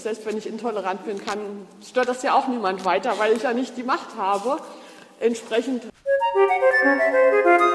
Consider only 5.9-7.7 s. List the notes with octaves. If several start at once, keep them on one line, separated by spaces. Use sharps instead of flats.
C#5
A#5
G4
F#5
C5
A6
C#4
E5
C5
G#4
F4
D#6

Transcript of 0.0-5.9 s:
Selbst wenn ich intolerant bin, kann, stört das ja auch niemand weiter, weil ich ja nicht die Macht habe, entsprechend